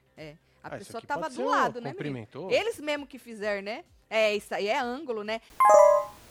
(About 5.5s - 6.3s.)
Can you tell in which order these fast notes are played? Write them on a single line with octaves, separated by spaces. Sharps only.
C6 G#5 D#5 D5 B5